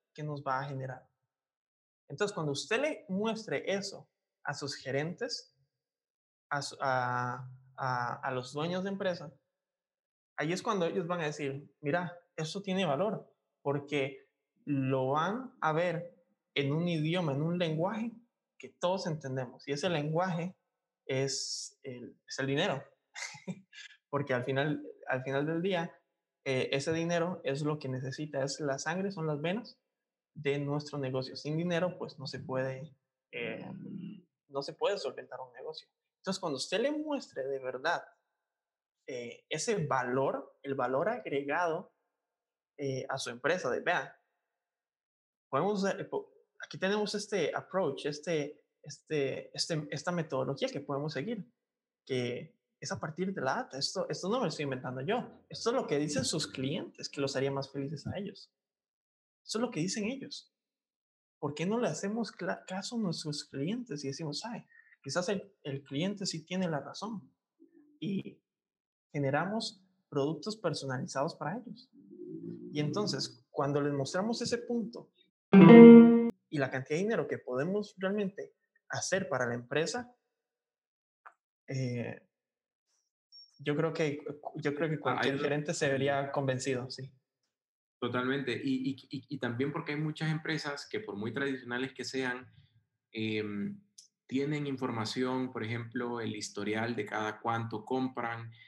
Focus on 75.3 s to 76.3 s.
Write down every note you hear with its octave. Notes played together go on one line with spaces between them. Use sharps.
G3
E3
A#3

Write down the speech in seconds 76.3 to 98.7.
y la cantidad de dinero que podemos realmente hacer para la empresa, eh, yo creo que yo creo que ah, cualquier gerente se vería convencido, sí. Totalmente. Y, y, y, también porque hay muchas empresas que por muy tradicionales que sean, em, tienen información, por ejemplo, el historial de cada cuánto compran.